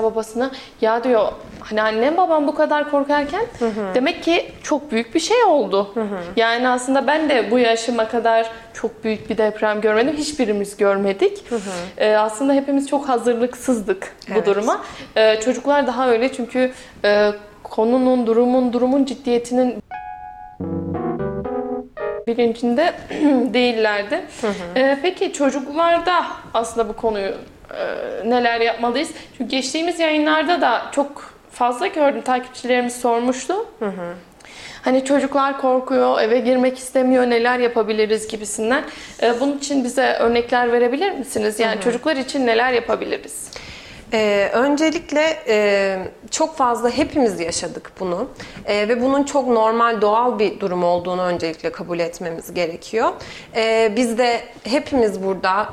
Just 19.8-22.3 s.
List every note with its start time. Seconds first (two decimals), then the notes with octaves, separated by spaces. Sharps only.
19.91 F#5 G#5
20.60 F#2 E3
20.94 E3 A#3 B3 F4 F#4
21.19 D2 G3 G4 B4
21.45 B3 C4 G#4 B4
21.97 G#4 A#4 D5 D#5